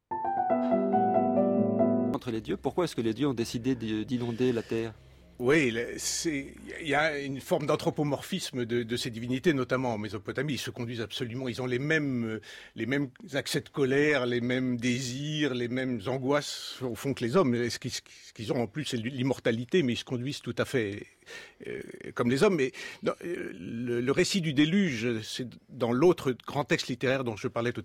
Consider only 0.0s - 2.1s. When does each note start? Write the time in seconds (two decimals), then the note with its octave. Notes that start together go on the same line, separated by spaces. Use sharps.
0.11 A5
0.25 G5
0.37 F#5
0.50 B3 E5
0.71 G3 E5
0.93 A2 F#5
1.14 B3 E5
1.36 G3 D5
1.57 A2
1.79 B3 E5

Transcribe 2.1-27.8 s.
entre les dieux. Pourquoi est-ce que les dieux ont décidé d'inonder la terre? Oui, il y a une forme d'anthropomorphisme de, de, ces divinités, notamment en Mésopotamie. Ils se conduisent absolument, ils ont les mêmes, euh, les mêmes accès de colère, les mêmes désirs, les mêmes angoisses au fond que les hommes. Ce qu'ils ont en plus, c'est l'immortalité, mais ils se conduisent tout à fait euh, comme les hommes. Mais euh, le, récit du déluge, c'est dans l'autre grand texte littéraire dont je parlais tout